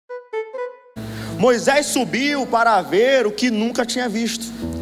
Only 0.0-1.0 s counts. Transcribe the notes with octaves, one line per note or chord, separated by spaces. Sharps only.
B4
A4
C5
B4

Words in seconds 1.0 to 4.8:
Moisés subiu para ver o que nunca tinha visto.